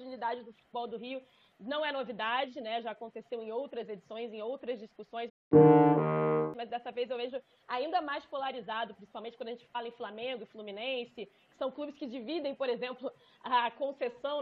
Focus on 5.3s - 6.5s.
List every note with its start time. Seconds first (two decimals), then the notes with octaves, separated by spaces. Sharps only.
5.53 D3 D#3
5.96 D#2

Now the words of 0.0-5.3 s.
unidade do futebol do Rio não é novidade, né? Já aconteceu em outras edições, em outras discussões,